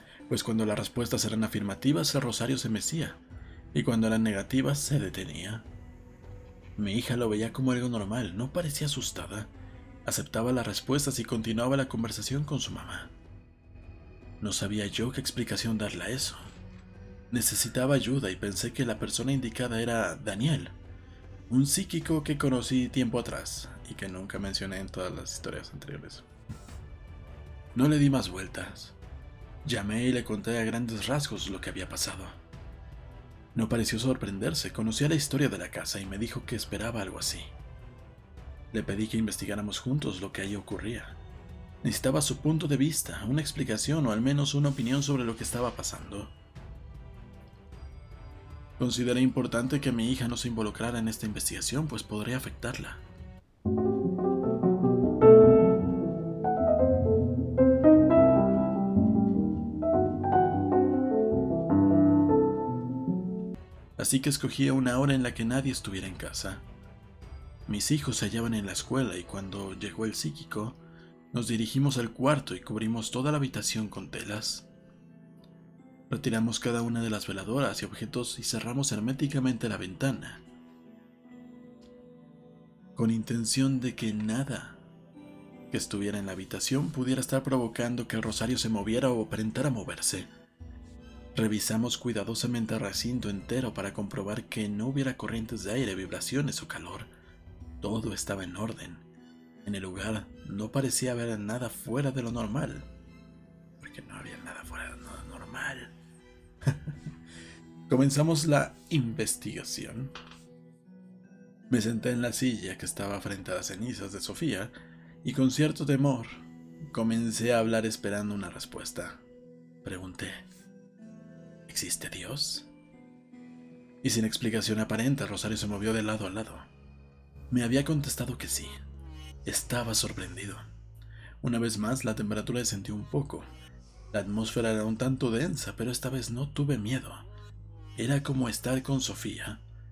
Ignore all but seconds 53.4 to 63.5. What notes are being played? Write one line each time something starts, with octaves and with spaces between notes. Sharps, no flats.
A1 F#4
F#4
C4 G4
F#3
F#4
C4 G4
B2 A3 A4
F#3 F#4
B2 G4
B1
B2 A3 A4
C2
F#3
C2
E3
E3
A3 F#5
E2 E5
D#5
F#1 C4 C5
B2
A3 A4
B2
E2
C3 C4 C5
C3
D#4 D#5
C2
E4 E5
C2
G3
G3
G3
A1
G3
D#2
D#2
D#3
E5
G1 F#4 F#5
G1
G5
E3 F#4 F#5
G2
C4 F#4 F#5
C4
A3
C2
E3
G2
E3
E3
C2 A4 A5
C4
B2
C4
F#3
A3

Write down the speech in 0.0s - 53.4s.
pues cuando las respuestas eran afirmativas el rosario se mecía, y cuando eran negativas se detenía. Mi hija lo veía como algo normal, no parecía asustada, aceptaba las respuestas y continuaba la conversación con su mamá. No sabía yo qué explicación darle a eso. Necesitaba ayuda y pensé que la persona indicada era Daniel, un psíquico que conocí tiempo atrás y que nunca mencioné en todas las historias anteriores. No le di más vueltas. Llamé y le conté a grandes rasgos lo que había pasado. No pareció sorprenderse, conocía la historia de la casa y me dijo que esperaba algo así. Le pedí que investigáramos juntos lo que allí ocurría. Necesitaba su punto de vista, una explicación o al menos una opinión sobre lo que estaba pasando. Consideré importante que mi hija no se involucrara en esta investigación, pues podría afectarla.